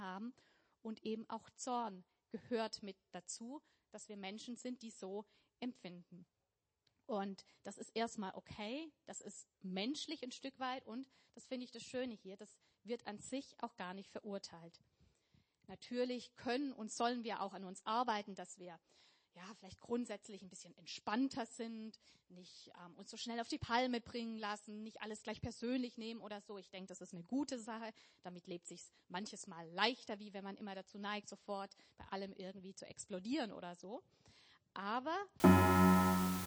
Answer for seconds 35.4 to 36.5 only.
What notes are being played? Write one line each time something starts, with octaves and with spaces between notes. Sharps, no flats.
F#2